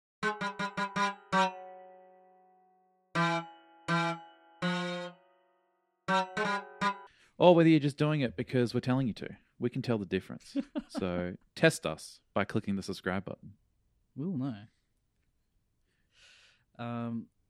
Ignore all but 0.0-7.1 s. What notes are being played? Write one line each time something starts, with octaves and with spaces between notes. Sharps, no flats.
G#3
G3
G3
G3
G3
F#3
E3
E3
F3
F#3
G#3
G3
G3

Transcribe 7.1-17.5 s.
or whether you're just doing it because we're telling you to. We can tell the difference. so test us by clicking the subscribe button. We'll know. Um,